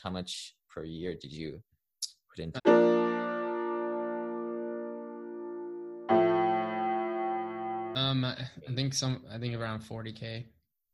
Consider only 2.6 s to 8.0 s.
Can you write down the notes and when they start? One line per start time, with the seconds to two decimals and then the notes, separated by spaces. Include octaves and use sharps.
2.65 F3 A#3 D4
6.09 A2 F3 A3